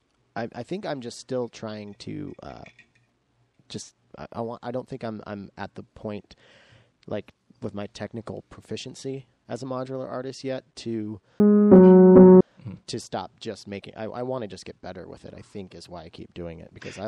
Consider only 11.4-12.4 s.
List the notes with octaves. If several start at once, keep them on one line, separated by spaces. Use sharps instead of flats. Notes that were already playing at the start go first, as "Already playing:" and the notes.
Already playing: G#3
F#3
F#3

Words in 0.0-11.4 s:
I I think I'm just still trying to uh, just I, I want. I don't think I'm I'm at the point like with my technical proficiency as a modular artist yet to.